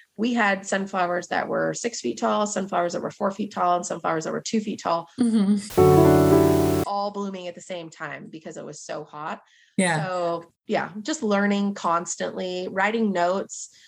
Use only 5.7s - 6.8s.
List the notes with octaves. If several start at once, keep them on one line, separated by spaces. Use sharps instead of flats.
F#2 D3 F#3 F#4 A4
E4
D4
E4 G4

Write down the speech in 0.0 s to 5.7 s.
we had sunflowers that were six feet tall, sunflowers that were four feet tall, and sunflowers that were two feet tall, Mhm.